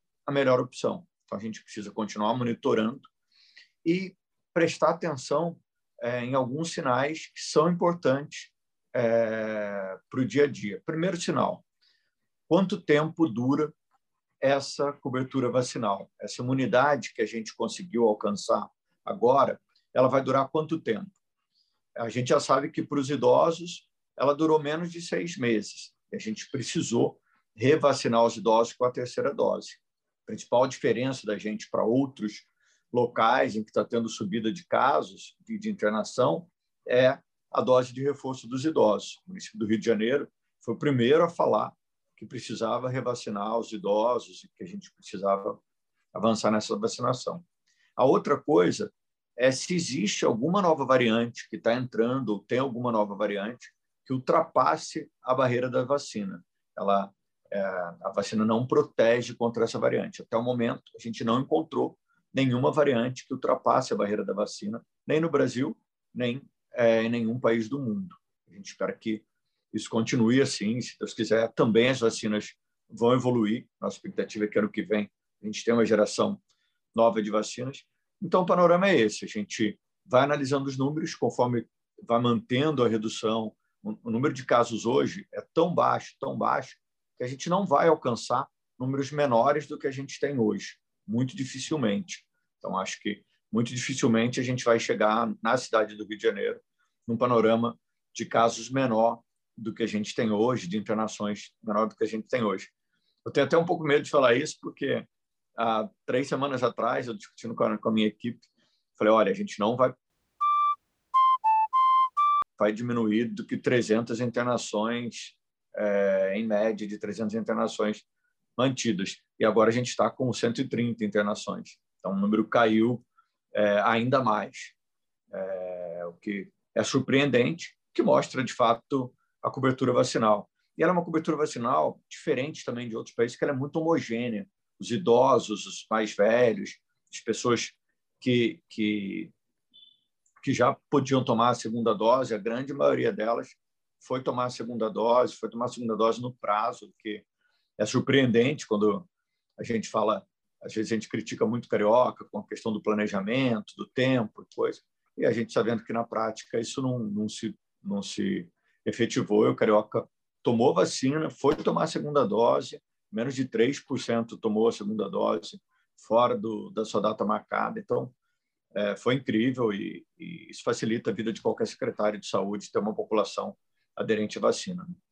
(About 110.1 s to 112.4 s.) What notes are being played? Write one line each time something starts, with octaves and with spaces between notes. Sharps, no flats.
D6
C6
A5
C6
D6